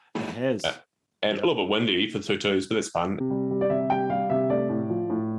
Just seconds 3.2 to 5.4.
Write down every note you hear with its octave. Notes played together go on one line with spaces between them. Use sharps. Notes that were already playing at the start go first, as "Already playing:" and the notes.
Already playing: C3
G3
G3
D5
C3 E5
G3 G5
G3 F5
C3 E5
A3 D5
A2
F3
A2